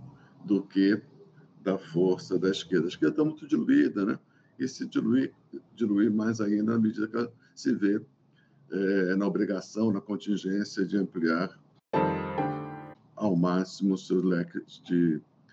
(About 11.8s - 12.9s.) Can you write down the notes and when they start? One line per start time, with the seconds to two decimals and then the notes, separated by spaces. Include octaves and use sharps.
11.93 F2 D#3 G3 C4 A4 A5
12.38 D3 A3 D4 G4 G5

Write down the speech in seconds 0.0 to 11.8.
do que da força da esquerda. A esquerda está muito diluída, né? E se diluir, diluir mais ainda à medida que se vê é, na obrigação, na contingência de ampliar